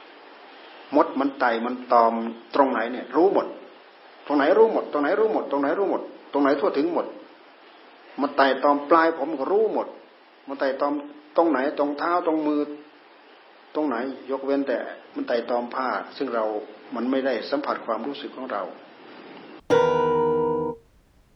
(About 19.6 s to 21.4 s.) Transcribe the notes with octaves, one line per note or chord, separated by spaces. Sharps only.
E2 D#3 A#4 B4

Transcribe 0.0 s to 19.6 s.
มดมันไตมันตอมตรงไหนเนี่ย รู้หมดตรงไหนรู้หมด ตรงไหนรู้หมด ตรงไหนรู้หมด ตรงไหนทั่วถึงหมดมันไตตอมปลายผมก็รู้หมดมันไตตอมตรงไหนตรงเท้าตรงมือตรงไหนยกเว้นแต่มันไตตอมผ้า ซึ่งเรามันไม่ได้สัมผัสความรู้สึกของเรา